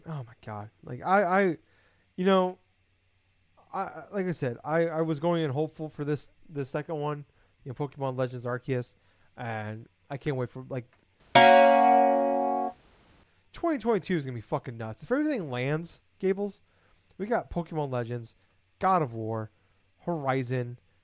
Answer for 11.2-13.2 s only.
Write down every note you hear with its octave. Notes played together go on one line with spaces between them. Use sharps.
A#3 C#4 F#4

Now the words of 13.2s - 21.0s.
2022 is gonna be fucking nuts. If everything lands, Gables, we got Pokemon Legends, God of War, Horizon,